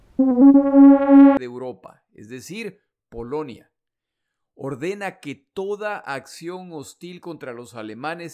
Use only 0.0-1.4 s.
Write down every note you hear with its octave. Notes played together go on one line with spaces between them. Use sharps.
C4
B3
C#4
C#4